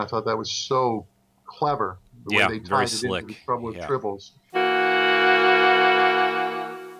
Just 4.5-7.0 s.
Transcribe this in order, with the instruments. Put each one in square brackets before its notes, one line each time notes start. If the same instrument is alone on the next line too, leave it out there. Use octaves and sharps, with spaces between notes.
[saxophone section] E3 A#3 F#4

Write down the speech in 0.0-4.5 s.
I thought that was so clever the yeah, way they tied it slick. into the Trouble with yeah. Tribbles.